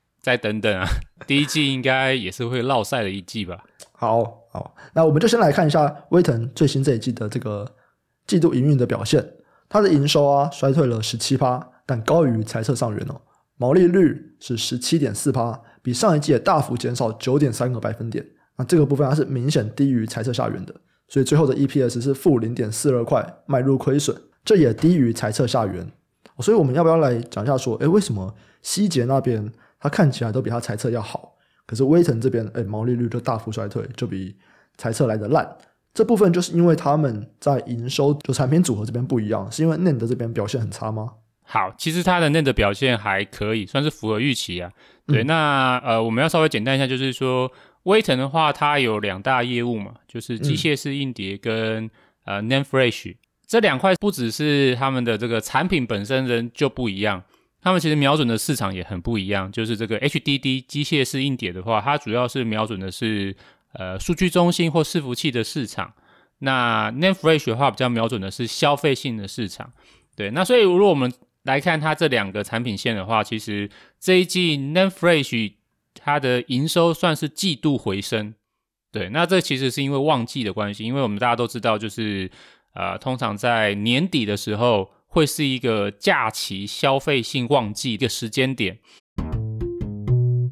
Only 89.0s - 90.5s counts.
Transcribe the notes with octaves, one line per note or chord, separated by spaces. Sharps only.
D#2
A2
F4
G#2
B2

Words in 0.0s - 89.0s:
再等等啊，第一季应该也是会落赛的一季吧。好好，那我们就先来看一下威腾最新这一季的这个季度营运的表现，它的营收啊衰退了十七趴。但高于财测上缘哦，毛利率是十七点四趴，比上一季大幅减少九点三个百分点。那这个部分它是明显低于财测下缘的，所以最后的 EPS 是负零点四二块，迈入亏损，这也低于财测下缘。所以我们要不要来讲一下说，诶，为什么希捷那边它看起来都比它财测要好，可是威腾这边诶毛利率就大幅衰退，就比财测来的烂。这部分就是因为他们在营收就产品组合这边不一样，是因为 NAND 这边表现很差吗？好，其实它的 NAND 表现还可以，算是符合预期啊。对，嗯、那呃，我们要稍微简单一下，就是说，威腾的话，它有两大业务嘛，就是机械式硬碟跟、嗯、呃 Nanfresh 这两块，不只是他们的这个产品本身人就不一样，他们其实瞄准的市场也很不一样。就是这个 HDD 机械式硬碟的话，它主要是瞄准的是 呃数据中心或伺服器的市场，那 Nanfresh 的话，比较瞄准的是消费性的市场。对，那所以如果我们 来看它这两个产品线的话，其实这一季 NAND Flash 它的营收算是季度回升。对，那这其实是因为旺季的关系，因为我们大家都知道，就是呃，通常在年底的时候会是一个假期消费性旺季一个时间点。